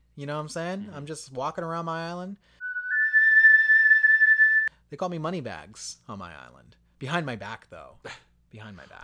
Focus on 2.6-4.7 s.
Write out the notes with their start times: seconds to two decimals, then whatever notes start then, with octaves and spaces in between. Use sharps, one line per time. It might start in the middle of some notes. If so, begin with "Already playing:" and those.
Already playing: F#6
2.91 A6
4.37 A6